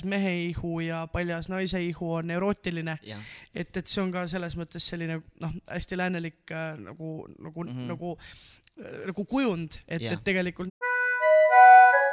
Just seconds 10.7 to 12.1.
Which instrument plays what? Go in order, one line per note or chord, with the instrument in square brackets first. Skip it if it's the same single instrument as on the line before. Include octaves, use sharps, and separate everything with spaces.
[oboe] B4
[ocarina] D#5 [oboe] B5
[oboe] B4 [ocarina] F#5
[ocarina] C#5 [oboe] G#5